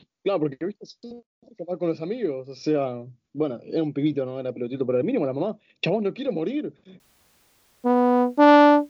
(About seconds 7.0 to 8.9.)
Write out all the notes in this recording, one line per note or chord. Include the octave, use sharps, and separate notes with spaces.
B3
D4